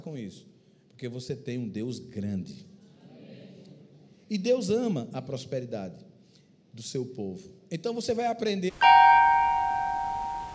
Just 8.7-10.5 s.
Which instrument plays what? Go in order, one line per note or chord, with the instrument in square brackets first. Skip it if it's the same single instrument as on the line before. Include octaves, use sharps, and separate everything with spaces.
[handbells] F#5 G5 A#5 G6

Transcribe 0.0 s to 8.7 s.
com isso, porque você tem um Deus grande. E Deus ama a prosperidade do seu povo. Então você vai aprender